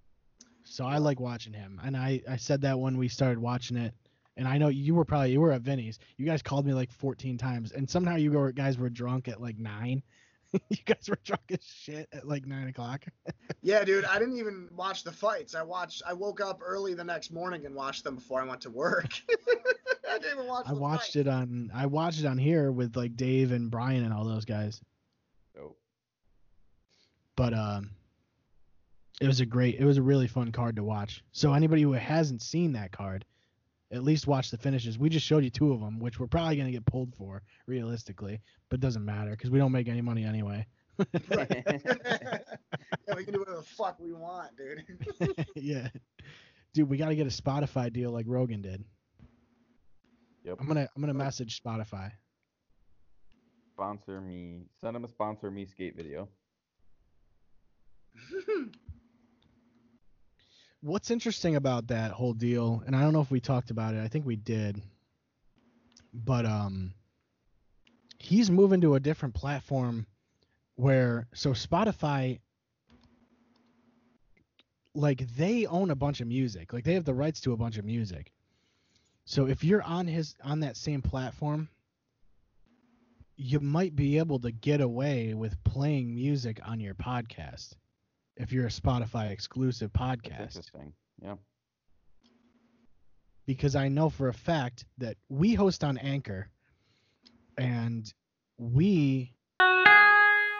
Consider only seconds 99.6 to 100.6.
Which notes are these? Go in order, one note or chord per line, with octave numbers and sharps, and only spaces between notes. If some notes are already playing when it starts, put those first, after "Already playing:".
Already playing: F#4
G#4